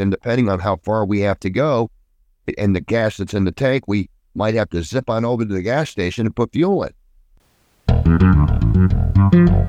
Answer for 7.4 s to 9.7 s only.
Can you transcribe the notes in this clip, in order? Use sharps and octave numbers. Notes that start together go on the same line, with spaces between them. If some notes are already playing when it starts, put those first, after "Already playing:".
D#1
E2
F#2
D2
D1
A1
F#2
E1
G2
F3
F#1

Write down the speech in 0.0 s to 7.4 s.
And depending on how far we have to go and the gas that's in the tank, we might have to zip on over to the gas station and put fuel in.